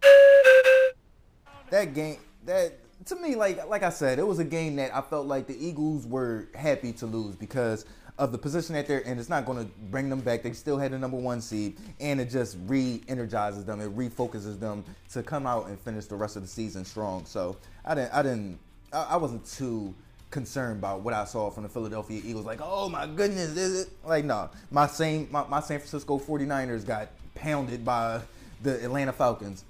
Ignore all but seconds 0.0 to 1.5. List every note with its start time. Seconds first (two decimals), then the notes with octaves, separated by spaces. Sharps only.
0.03 C#5
0.44 C5
0.64 C5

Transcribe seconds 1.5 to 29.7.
that game, that to me, like like I said, it was a game that I felt like the Eagles were happy to lose because of the position that they're in. It's not going to bring them back. They still had the number one seed, and it just re-energizes them. It refocuses them to come out and finish the rest of the season strong. So I didn't, I didn't, I wasn't too concerned about what I saw from the Philadelphia Eagles. Like, oh my goodness, is it? Like, no, my same, my, my San Francisco 49ers got pounded by the Atlanta Falcons.